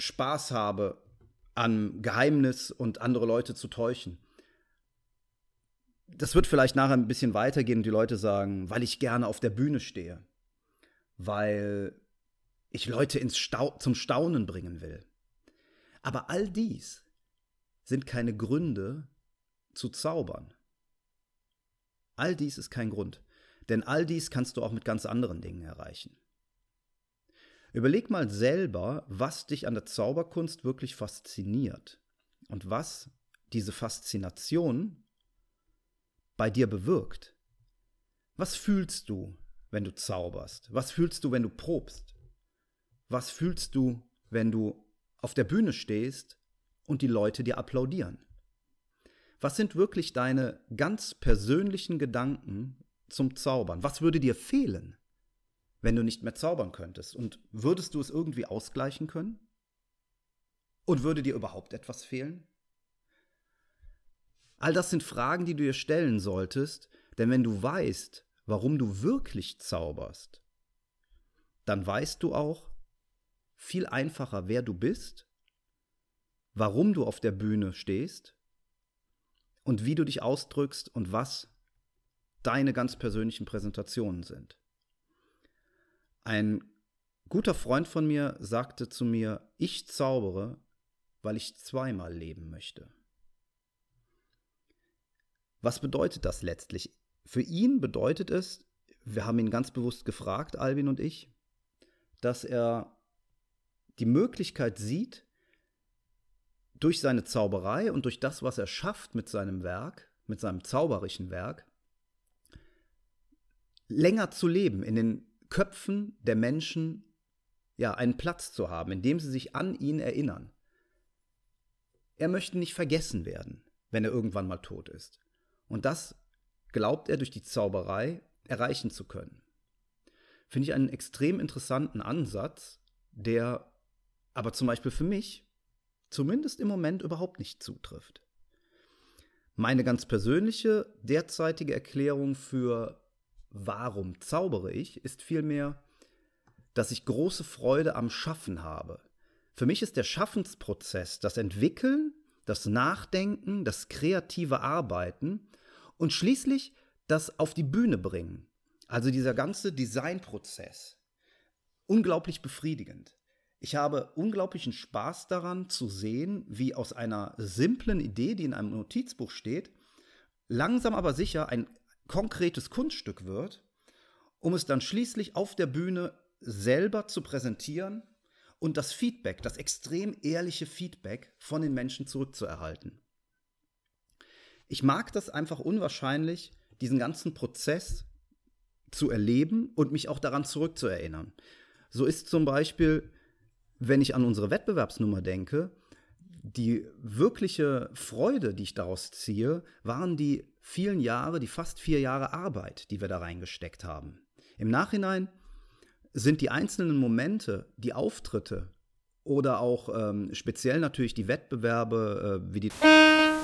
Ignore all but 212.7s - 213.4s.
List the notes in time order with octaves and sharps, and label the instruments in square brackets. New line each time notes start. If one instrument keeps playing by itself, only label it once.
[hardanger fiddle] D#4